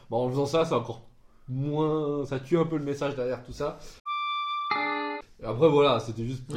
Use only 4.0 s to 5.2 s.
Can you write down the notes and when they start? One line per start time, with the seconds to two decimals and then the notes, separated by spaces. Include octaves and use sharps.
4.06 D6
4.71 D4 G#4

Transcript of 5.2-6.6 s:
Et après, voilà, c'était juste.